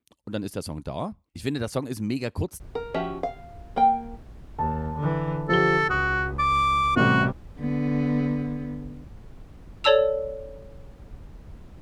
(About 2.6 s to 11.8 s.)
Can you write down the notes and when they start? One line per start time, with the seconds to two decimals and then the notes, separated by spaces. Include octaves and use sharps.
2.75 A#4
2.94 F3 C#4 F#4 G4 E5
3.23 F5
3.76 A#3 G5
4.59 D#2 A5
4.98 D3 E3
5.49 D3 F3 G4 A4 G7
5.90 C#2 F#4 D#6
6.39 D6
6.96 A1 C3 G3 F#4
7.59 D3 B3
9.84 A4 C#5 D5 A5 E6 F7